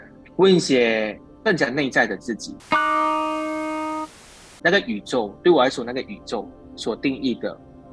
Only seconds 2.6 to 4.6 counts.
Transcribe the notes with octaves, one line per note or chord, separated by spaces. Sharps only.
D#4 A#5 D6 F#6